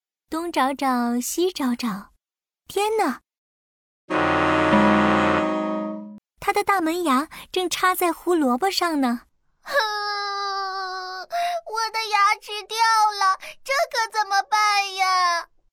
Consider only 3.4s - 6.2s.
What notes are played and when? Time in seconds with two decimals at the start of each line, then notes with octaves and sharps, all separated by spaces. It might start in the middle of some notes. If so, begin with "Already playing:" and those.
4.11 F2 D3 F#3 C4 D#4
4.73 G#3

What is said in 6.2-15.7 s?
他的大门牙正插在胡萝卜上呢。哼，我的牙齿掉了，这可怎么办呀？